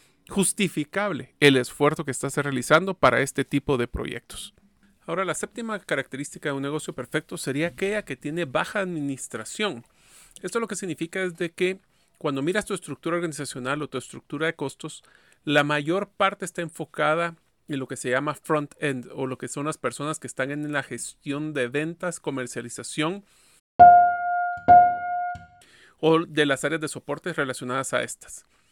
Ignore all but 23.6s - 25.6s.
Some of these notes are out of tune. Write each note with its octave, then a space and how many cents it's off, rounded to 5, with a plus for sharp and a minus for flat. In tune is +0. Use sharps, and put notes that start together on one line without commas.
F5 +20
F5 +30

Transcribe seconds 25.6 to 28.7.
o de las áreas de soporte relacionadas a estas.